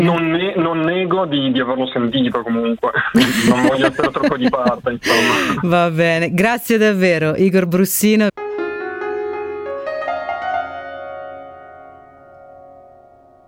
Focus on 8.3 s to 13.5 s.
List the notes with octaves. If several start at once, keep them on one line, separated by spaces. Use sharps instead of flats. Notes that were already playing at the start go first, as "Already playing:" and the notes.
G#4
F4
F#4
G#4
G#4
C#5
D#5
D#5
F5
F5
F#5
F5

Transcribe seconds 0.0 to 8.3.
non, ne- non nego di, di averlo sentito comunque, non voglio essere troppo di parte, insomma. Va bene, grazie davvero Igor Brussino,